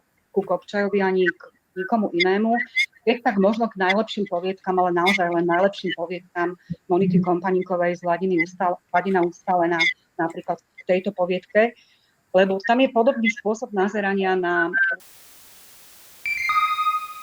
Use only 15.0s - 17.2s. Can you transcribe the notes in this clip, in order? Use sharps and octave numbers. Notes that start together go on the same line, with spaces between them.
D7
C7
D#6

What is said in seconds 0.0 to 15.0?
ku Kopčajovi, ani k nikomu inému. Je tak možno k najlepším poviedkam, ale naozaj len najlepším poviedkam Moniky Kompaníkovej z Vladiny Ustal, Vladina Ustalená napríklad v tejto poviedke, lebo tam je podobný spôsob nazerania na